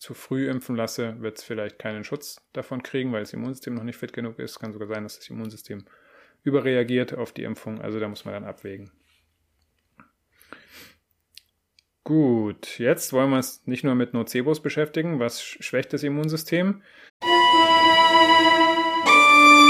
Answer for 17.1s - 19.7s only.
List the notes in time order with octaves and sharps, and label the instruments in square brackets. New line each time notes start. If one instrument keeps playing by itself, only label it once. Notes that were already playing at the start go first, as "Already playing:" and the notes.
[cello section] F4 [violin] B5
[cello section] E4
E4
[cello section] D4 [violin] D6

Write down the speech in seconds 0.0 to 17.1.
zu früh impfen lasse, wird es vielleicht keinen Schutz davon kriegen, weil das Immunsystem noch nicht fit genug ist. Kann sogar sein, dass das Immunsystem überreagiert auf die Impfung. Also da muss man dann abwägen. Gut, jetzt wollen wir uns nicht nur mit Nocebos beschäftigen. Was schwächt das Immunsystem?